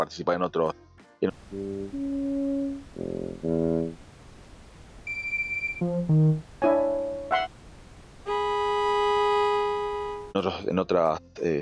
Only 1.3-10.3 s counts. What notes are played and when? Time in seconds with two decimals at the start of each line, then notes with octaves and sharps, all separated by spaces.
1.52 G2
1.94 C#4
2.96 F1
3.43 E2
5.07 D7
5.81 F3
6.09 D#3
6.62 D4 E4 C#5 G#5
7.31 E5 F#5 C6
8.27 G#4 B5